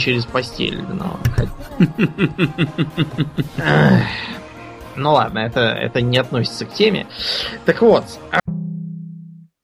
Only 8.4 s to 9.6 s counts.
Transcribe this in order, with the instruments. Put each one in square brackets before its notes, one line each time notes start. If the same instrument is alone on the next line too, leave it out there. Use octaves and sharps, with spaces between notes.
[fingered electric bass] E3 G3